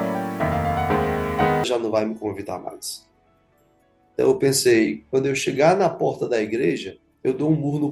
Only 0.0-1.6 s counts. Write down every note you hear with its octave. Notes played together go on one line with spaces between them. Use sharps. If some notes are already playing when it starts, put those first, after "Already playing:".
Already playing: A2 F#3 A#3 C#4 E4 D5
G5
F1 D#2 D#3 E5
F5
F5
F#5
D#2 D#3 G#3 C4
D#3 G#3 B3 F#5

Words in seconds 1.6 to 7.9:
já não vai me convidar mais. Então eu pensei: quando eu chegar na porta da igreja, eu dou um murro no